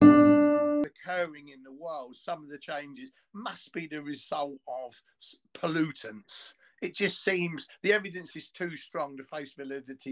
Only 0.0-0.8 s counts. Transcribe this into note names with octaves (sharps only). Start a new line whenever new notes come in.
D4